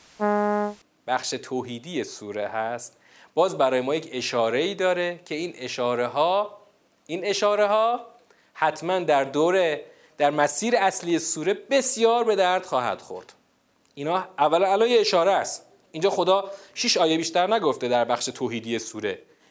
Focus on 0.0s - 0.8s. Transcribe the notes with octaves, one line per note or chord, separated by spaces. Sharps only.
G#3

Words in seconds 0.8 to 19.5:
بخش توحیدی سوره هست باز برای ما یک اشاره ای داره که این اشاره ها این اشاره ها حتما در دور در مسیر اصلی سوره بسیار به درد خواهد خورد. اینا اولا الان یه اشاره است. اینجا خدا شش آیه بیشتر نگفته در بخش توحیدی سوره.